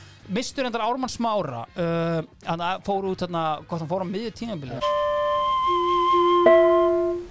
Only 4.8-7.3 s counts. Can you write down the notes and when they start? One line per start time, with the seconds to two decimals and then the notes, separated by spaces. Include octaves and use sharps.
4.82 D5 C6
5.69 F4
6.13 F4
6.46 E5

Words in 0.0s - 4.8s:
mistur endar Ármann Smára uh, hann fór út hann